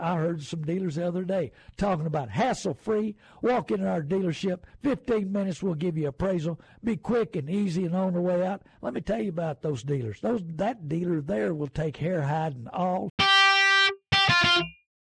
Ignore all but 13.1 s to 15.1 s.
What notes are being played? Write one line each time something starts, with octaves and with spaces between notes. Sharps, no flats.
G4
G4
F4
F4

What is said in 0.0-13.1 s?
I heard some dealers the other day talking about hassle free. Walk in our dealership. Fifteen minutes, we'll give you appraisal. Be quick and easy and on the way out. Let me tell you about those dealers. Those that dealer there will take hair, hide, and all.